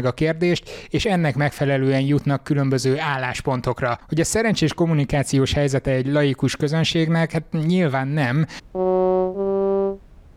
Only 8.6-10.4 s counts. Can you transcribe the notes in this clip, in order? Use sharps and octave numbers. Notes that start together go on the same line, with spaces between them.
F#3
G3